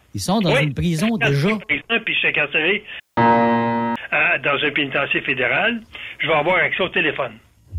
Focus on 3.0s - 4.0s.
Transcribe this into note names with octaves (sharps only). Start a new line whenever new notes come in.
A#2